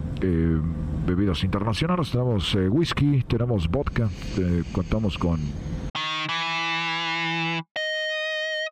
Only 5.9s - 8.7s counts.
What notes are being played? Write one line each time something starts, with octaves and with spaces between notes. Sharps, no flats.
D#3
E3
D#5